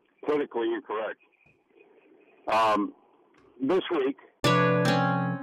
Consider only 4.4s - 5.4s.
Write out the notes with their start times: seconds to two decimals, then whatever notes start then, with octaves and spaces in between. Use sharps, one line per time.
4.44 C3 F3 D4 B4 C#5
4.85 C4 C#4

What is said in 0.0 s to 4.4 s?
politically incorrect. Um, this week,